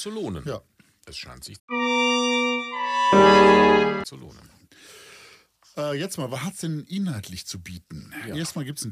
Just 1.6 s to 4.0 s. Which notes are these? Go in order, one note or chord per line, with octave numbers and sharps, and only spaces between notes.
B3 A#5 D6
C#5 A5 B5
D#2 G3 G#4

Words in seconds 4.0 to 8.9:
zu lohnen. Äh, jetzt mal, was hat es denn inhaltlich zu bieten? Ja. Erstmal gibt es einen